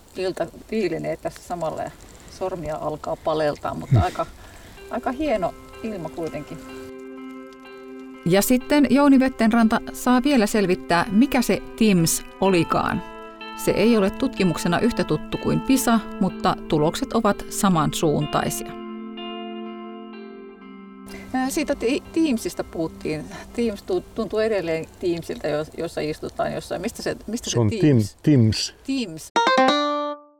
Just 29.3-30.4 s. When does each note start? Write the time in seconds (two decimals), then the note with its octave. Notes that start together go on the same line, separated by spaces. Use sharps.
29.36 A#4
29.47 C5
29.57 C4
29.68 D4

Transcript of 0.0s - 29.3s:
ilta viilenee tässä samalla ja sormia alkaa paleltaa, mutta aika, aika hieno ilma kuitenkin. Ja sitten Jouni Vettenranta saa vielä selvittää, mikä se TIMS olikaan. Se ei ole tutkimuksena yhtä tuttu kuin PISA, mutta tulokset ovat samansuuntaisia. Siitä Teamsista puhuttiin. Teams tuntuu edelleen Teamsilta, jossa istutaan jossain. Mistä se, mistä Se se, on Teams? Teams, Teams.